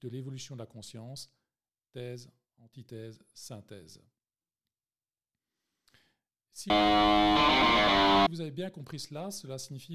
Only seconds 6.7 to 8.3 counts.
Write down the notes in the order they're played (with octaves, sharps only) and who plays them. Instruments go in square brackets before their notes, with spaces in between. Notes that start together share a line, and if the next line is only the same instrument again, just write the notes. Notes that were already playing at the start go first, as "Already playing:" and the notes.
Already playing: [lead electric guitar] G#2
D3
C3
A#2
G#2
G2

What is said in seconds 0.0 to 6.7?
de l'évolution de la conscience, thèse, antithèse, synthèse. Si